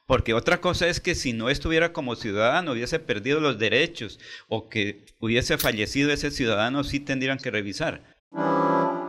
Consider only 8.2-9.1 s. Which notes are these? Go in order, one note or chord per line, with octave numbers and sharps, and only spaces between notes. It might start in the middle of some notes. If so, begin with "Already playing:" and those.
E3 F3 G3 C#4 D4 E4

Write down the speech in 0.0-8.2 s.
Porque otra cosa es que si no estuviera como ciudadano, hubiese perdido los derechos o que hubiese fallecido ese ciudadano, sí tendrían que revisar.